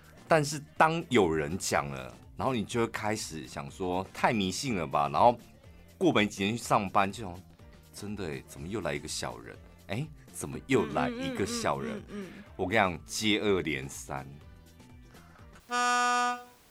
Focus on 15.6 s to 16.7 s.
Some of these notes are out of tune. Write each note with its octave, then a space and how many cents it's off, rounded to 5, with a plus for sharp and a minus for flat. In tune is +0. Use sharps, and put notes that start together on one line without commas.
B3 -15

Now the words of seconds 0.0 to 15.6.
但是当有人讲了，然后你就会开始想说太迷信了吧，然后过没几天去上班，就真的哎，怎么又来一个小人？哎，怎么又来一个小人？我跟你讲，接二连三。